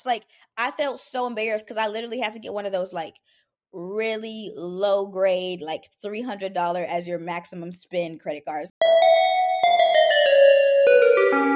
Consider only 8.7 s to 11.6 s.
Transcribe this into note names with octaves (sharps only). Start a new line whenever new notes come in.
E5
F#5
F5
E5
D#5
D5
C#5
B4
A#4
G4
C#4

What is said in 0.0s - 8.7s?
Like I felt so embarrassed because I literally had to get one of those like really low grade, like $300 as your maximum spend credit cards.